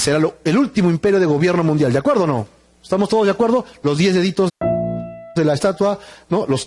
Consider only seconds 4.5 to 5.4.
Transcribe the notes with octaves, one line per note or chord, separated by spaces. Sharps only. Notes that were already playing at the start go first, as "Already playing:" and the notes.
A#1 A#2 E5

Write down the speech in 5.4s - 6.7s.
de la estatua, los